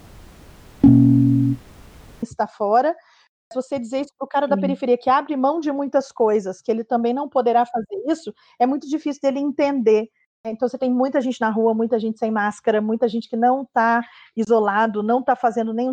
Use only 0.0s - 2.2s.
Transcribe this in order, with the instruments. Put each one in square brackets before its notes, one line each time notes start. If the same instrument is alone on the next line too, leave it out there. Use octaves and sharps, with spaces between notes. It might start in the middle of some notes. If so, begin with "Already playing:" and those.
[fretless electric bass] B2 A#3 C#4